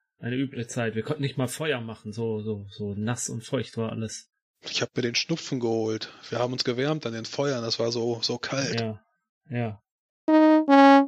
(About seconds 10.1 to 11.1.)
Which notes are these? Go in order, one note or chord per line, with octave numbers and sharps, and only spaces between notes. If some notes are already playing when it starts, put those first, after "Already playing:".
D#4
C#4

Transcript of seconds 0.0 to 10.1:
eine üble Zeit. Wir konnten nicht mal Feuer machen. So, so, so nass und feucht war alles. Ich hab mir den Schnupfen geholt. Wir haben uns gewärmt an den Feuern. Das war so, so kalt. Ja, ja.